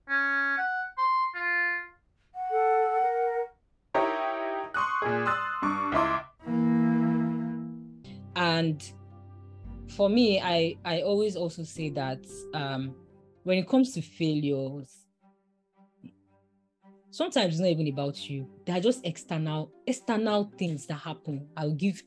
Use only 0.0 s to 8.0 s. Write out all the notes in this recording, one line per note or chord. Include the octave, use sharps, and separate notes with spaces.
C#4
F#5
C6
F4
F#5
A4
A#4
D#4 E4 G4 A#4 C#5 A#5
C6 C#6 D#6 F#6
A#2 G#4
C6 D#6 E6 F#6 A6
G2 C#6 D6
C#2 E4 C6 D6
E3 A#3